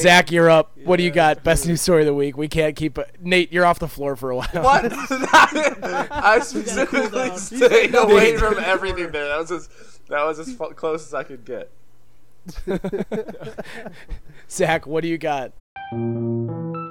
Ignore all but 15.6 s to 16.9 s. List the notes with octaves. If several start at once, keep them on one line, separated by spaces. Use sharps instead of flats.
G5
A#2
A#2
E3
E6